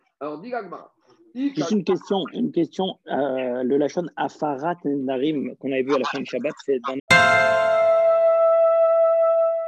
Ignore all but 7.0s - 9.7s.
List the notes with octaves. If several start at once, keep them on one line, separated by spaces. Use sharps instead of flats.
A4 C5 E5 F5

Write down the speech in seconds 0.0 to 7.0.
Alors, dit Juste une question, une question. Euh, le Lachon Afarat Narim qu'on avait vu à la fin du Shabbat, c'est d'un